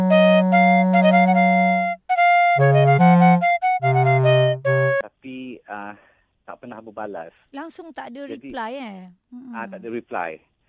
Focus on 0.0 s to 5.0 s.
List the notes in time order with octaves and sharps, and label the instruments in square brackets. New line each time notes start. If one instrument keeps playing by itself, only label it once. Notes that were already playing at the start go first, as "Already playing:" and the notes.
Already playing: [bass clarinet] F#3
[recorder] D#5
F5
F5
D#5
F5
F#5
F5
F#5
F5
[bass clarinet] C#3 [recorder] C#5
[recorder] D#5
F5
[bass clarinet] F3 [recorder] F#5
[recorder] F#5
F5
F#5
[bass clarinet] C3 [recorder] F5
[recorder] F#5
F5
D#5
[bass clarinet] C3 [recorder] C#5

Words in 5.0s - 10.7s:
Tapi uh, tak pernah berbalas. Langsung tak ada Jadi- reply eh? Hmm. Ah tak ada reply.